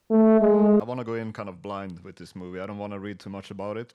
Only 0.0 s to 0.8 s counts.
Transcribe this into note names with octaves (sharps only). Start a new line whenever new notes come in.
A3
G#3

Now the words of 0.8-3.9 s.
I want to go in kind of blind with this movie. I don't want to read too much about it